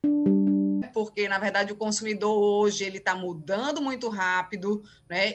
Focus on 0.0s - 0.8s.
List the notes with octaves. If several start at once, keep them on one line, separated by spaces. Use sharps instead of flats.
D4
G3
D4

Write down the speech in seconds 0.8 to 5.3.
Porque, na verdade, o consumidor hoje ele está mudando muito rápido, né?